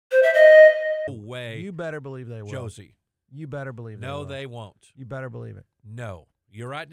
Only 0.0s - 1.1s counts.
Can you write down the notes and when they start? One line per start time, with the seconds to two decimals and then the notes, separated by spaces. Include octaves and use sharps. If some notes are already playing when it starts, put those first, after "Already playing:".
0.11 C5
0.23 E5
0.34 D#5